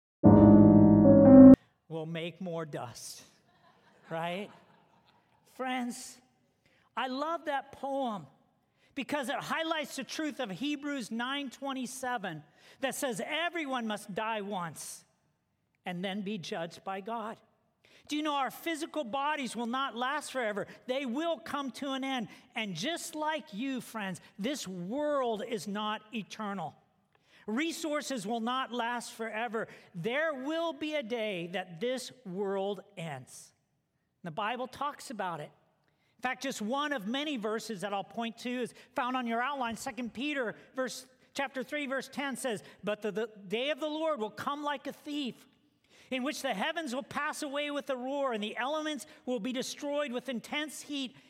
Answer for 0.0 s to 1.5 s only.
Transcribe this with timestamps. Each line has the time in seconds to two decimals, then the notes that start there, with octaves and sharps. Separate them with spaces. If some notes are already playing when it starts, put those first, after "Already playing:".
0.23 A1 G#2 E3 D4
1.05 C#4
1.25 C4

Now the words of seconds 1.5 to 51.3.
will make more dust. Right? Friends, I love that poem because it highlights the truth of Hebrews 9:27 that says everyone must die once and then be judged by God. Do you know our physical bodies will not last forever? They will come to an end. And just like you, friends, this world is not eternal. Resources will not last forever. There will be a day that this world ends. The Bible talks about it. In fact, just one of many verses that I'll point to is found on your outline. 2 Peter verse chapter 3 verse 10 says, "But the, the day of the Lord will come like a thief." In which the heavens will pass away with a roar, and the elements will be destroyed with intense heat,